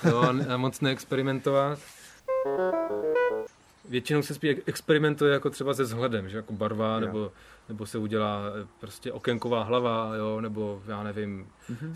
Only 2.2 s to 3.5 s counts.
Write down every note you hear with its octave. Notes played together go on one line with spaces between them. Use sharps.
C5
C#3
F#3
E4
G#2
D#3
B4
A2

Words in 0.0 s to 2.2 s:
jo, a moc neexperimentovat.